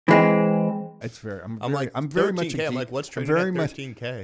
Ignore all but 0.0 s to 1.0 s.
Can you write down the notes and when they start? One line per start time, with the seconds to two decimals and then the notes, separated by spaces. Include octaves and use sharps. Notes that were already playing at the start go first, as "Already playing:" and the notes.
0.08 E3 G#3 C4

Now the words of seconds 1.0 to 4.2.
It's very. I'm. I'm very, like, I'm very much a geek. I'm like, what's I'm trading at very much- 13K?